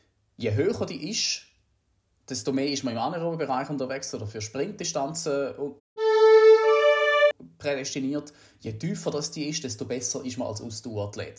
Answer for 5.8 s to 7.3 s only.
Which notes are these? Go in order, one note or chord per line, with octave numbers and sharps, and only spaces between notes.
A4
D5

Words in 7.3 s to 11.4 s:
prädestiniert. Je tiefer das die ist, desto besser ist man als Ausdauerathlet.